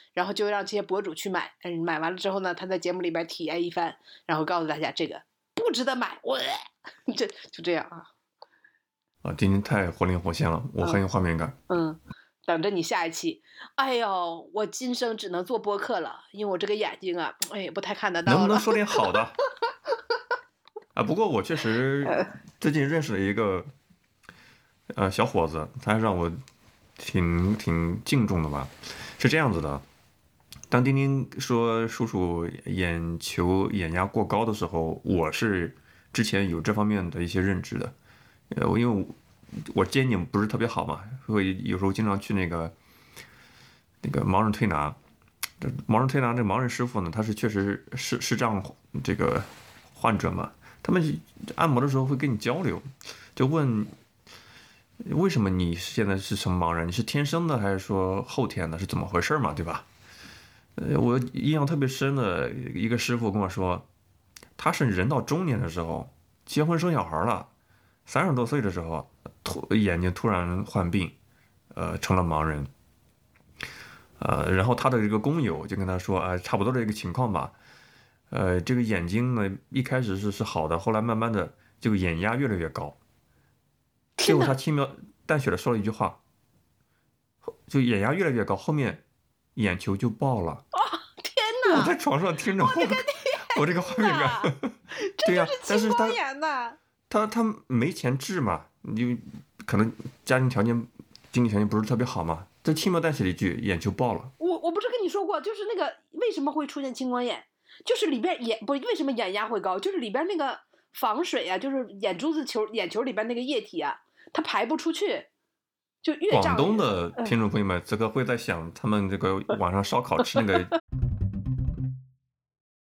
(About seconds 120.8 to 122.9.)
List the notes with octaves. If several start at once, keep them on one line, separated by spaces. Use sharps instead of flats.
C3
A#2
G#2
G2
G2
C3
C3
D3
C3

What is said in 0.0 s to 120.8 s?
然后就让这些博主去买，嗯，买完了之后呢，他在节目里边体验一番，然后告诉大家这个不值得买，我这就这样啊，啊，今天太活灵活现了，我很有画面感。嗯，等着你下一期。哎呦，我今生只能做播客了，因为我这个眼睛啊，哎，不太看得到。能不能说点好的？啊，不过我确实最近认识了一个呃小伙子，他让我挺挺敬重的吧。是这样子的，当丁丁说叔叔眼球眼压过高的时候，我是之前有这方面的一些认知的。呃，我因为我我肩颈不是特别好嘛，会有时候经常去那个那个盲人推拿。这盲人推拿这盲人师傅呢，他是确实视视障这个患者嘛，他们按摩的时候会跟你交流，就问为什么你现在是什么盲人？你是天生的还是说后天的？是怎么回事嘛？对吧？呃，我印象特别深的一个师傅跟我说，他是人到中年的时候结婚生小孩了，三十多岁的时候突眼睛突然患病，呃，成了盲人。呃，然后他的这个工友就跟他说，啊、差不多这个情况吧。呃，这个眼睛呢，一开始是是好的，后来慢慢的这个眼压越来越高。结果他轻描淡写的说了一句话，就眼压越来越高，后面眼球就爆了。天哪，我在床上听着，我我这个画面感，对呀、但是他青光眼呐，他他没钱治嘛，你可能家庭条件、经济条件不是特别好嘛，这轻描淡写的一句，眼球爆了。我我不是跟你说过，就是那个为什么会出现青光眼，就是里边眼不为什么眼压会高，就是里边那个防水啊，就是眼珠子球眼球里边那个液体啊，它排不出去，就越胀广东的听众朋友们，此刻会在想，他们这个晚上烧烤吃那个